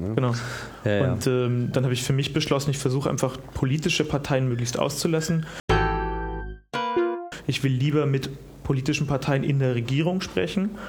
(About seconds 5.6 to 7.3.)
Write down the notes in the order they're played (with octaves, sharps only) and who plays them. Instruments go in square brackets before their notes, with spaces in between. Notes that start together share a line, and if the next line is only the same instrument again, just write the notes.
[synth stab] G#1 F#4 G6 [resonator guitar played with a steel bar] E3 G4 A4
[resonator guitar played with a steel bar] A#3 B4
[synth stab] F4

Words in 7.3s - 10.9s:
Ich will lieber mit politischen Parteien in der Regierung sprechen